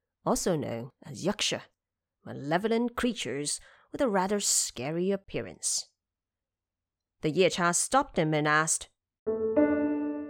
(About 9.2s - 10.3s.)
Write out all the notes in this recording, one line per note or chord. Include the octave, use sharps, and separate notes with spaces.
A3
D4